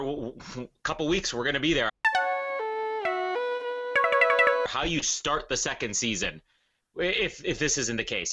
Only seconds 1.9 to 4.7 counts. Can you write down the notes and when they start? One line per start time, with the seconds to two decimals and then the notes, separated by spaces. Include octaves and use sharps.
2.05 A5
2.15 C#5 F#5
2.60 A4
3.05 F#4 E5
3.35 B4
3.65 B4
3.96 C#5
4.04 E5
4.12 C#5
4.21 E5
4.30 C#5
4.39 E5
4.47 C#5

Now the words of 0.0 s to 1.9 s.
A couple weeks we're going to be there.